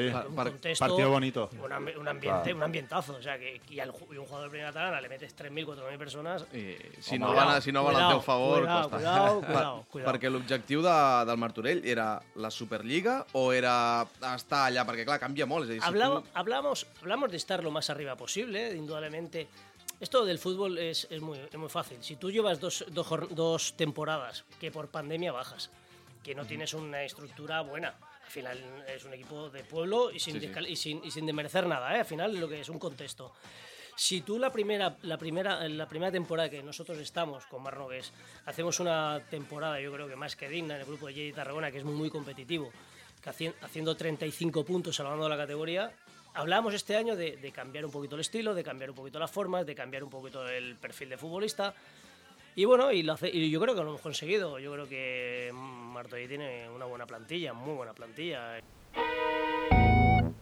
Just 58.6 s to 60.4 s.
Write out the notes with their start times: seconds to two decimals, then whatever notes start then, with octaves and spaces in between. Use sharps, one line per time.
58.95 D#4 A#4 B4
59.72 A1 E2 F#5